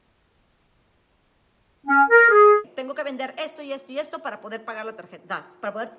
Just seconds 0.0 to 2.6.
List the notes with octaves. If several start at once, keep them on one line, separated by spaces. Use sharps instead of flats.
C#4
A#4
G#4